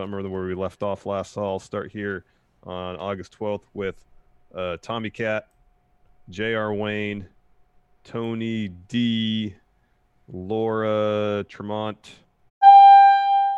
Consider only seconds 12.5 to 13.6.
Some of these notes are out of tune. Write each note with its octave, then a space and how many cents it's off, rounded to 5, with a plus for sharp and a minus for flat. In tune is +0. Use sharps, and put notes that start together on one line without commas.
G5 +20